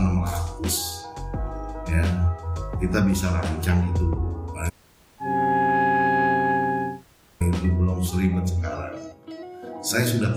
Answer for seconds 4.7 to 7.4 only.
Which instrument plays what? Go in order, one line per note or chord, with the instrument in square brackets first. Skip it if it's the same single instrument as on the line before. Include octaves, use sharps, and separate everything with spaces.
[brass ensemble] F#2 C3 G#5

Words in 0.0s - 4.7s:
600 ya. Kita bisa rancang itu. Nah,